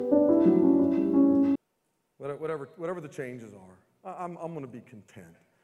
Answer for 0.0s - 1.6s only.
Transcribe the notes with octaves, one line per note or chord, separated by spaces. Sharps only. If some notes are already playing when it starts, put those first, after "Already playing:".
Already playing: B3 G4
D4
E4
F#3
C#4
E4
G3
C#4
C#4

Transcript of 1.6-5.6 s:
whatever, whatever the changes are. I'm, I'm going to be content.